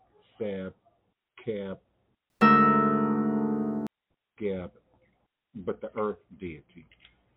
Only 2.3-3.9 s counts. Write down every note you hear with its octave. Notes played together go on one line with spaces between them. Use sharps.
D2 G#2 A3 A#4 E6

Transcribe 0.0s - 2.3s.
Seb, Keb,